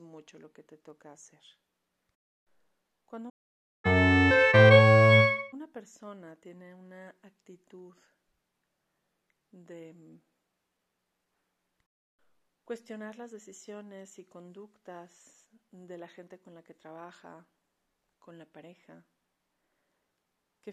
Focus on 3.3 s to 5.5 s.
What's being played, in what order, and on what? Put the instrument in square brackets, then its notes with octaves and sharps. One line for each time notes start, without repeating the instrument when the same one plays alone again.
[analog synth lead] F#2 [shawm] A4
[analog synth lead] C5
[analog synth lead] A2 [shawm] G4 [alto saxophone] C5
[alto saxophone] C#5 [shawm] C#6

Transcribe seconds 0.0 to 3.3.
mucho lo que te toca hacer. Cuando